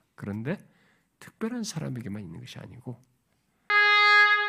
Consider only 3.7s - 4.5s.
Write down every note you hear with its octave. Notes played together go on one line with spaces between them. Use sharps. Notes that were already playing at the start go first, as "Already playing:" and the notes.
Already playing: G#4